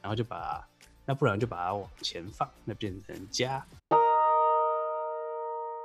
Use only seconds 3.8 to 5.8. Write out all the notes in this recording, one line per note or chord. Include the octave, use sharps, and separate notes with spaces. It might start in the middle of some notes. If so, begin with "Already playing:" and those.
A#4 D#5 A#5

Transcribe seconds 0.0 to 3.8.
然后就把那不然就把它往前放，那变成加，